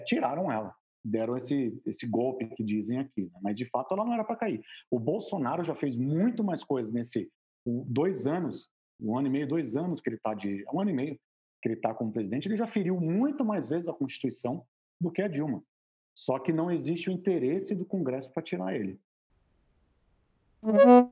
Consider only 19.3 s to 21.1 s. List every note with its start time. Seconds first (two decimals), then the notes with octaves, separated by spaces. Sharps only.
20.65 A3
20.72 G#3
20.78 C#5
20.84 B3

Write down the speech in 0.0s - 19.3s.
tiraram ela, deram esse, esse golpe que dizem aqui. Né? Mas de fato ela não era para cair. O Bolsonaro já fez muito mais coisas nesse dois anos, um ano e meio, dois anos que ele está de, um ano e meio que ele está como presidente, ele já feriu muito mais vezes a Constituição do que a Dilma. Só que não existe o interesse do Congresso para tirar ele.